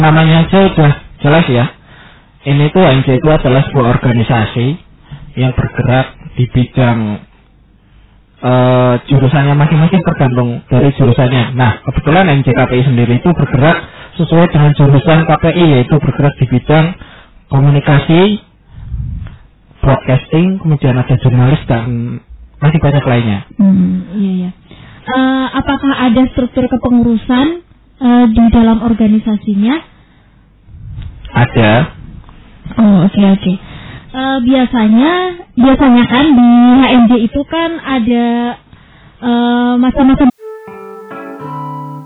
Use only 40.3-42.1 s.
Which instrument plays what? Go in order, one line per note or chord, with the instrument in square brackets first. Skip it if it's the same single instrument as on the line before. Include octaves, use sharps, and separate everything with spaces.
[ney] A4
[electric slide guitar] G3
G3 C#4 E4
[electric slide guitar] D3 C4 [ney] B5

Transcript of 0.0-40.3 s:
namanya aja udah jelas ya. Ini tuh HMJ itu adalah sebuah organisasi yang bergerak di bidang eh, jurusannya masing-masing tergantung dari jurusannya. Nah, kebetulan HMJ KPI sendiri itu bergerak sesuai dengan jurusan KPI yaitu bergerak di bidang komunikasi, broadcasting, kemudian ada jurnalis dan masih banyak lainnya. Hmm, iya ya. Eh, apakah ada struktur kepengurusan eh, di dalam organisasinya? Ada Oh oke oke. Eh, biasanya biasanya kan di HMJ itu kan ada eh, macam-macam